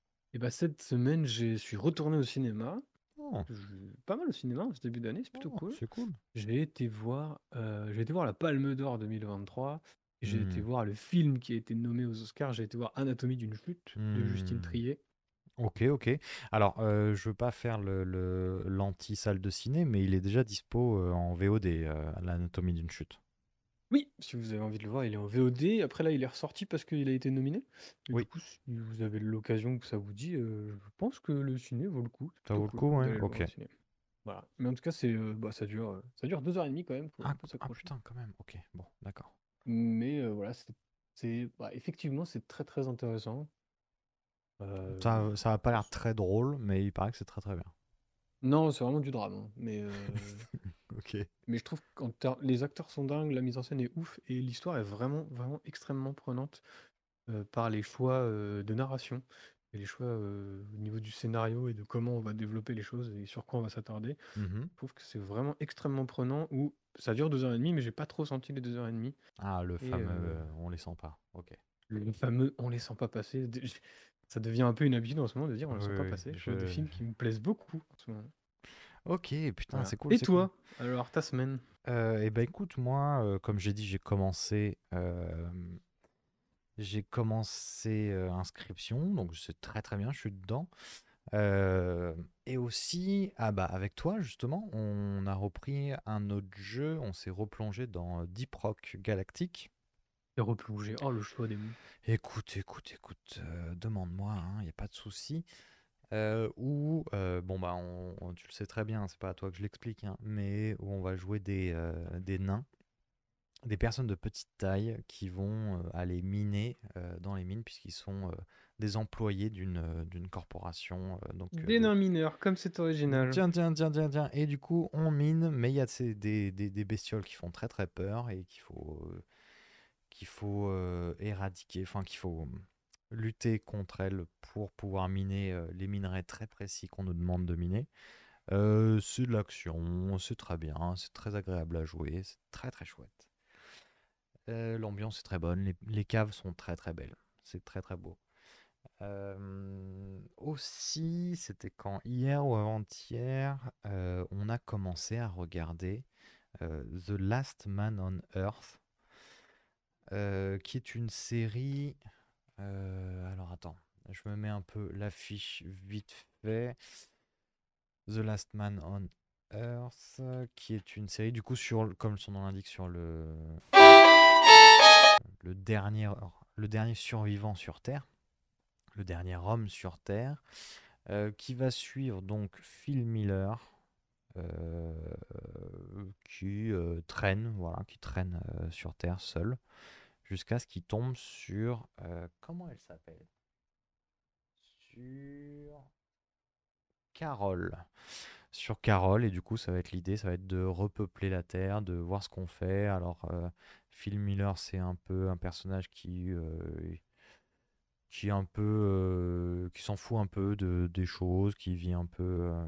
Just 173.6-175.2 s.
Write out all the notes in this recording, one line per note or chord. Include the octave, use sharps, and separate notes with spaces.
E4 G4
B5
A4 A#5
D#5 G#5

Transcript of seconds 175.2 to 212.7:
dernier, le dernier survivant sur Terre, le dernier homme sur Terre, euh, qui va suivre donc Phil Miller, qui traîne, voilà, qui traîne sur Terre seul, jusqu'à ce qu'il tombe sur, euh, comment elle s'appelle? Sur Carole. Sur Carole, et du coup, ça va être l'idée, ça va être de repeupler la Terre, de voir ce qu'on fait. Alors, euh, Phil Miller, c'est un peu un personnage qui, euh, qui un peu, qui s'en fout un peu de, des choses, qui vit un peu